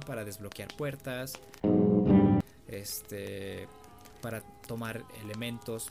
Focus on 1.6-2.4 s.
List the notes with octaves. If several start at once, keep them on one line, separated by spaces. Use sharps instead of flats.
B1 G#2
D1 B1 G2 G3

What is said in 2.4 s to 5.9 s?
este, para tomar elementos,